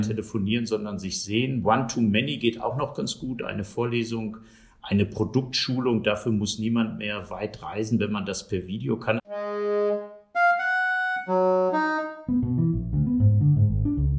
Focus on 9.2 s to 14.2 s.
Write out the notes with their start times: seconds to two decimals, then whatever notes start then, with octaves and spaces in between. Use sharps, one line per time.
9.27 G#3
10.35 F5
10.59 F#5
11.28 F#3
11.73 D#4
12.29 B3
12.42 B2
12.58 E3
12.73 A#1
12.93 D2
13.06 B3
13.20 G#2
13.41 D3
13.56 G#2
13.68 G#1
13.85 D4
13.97 C#2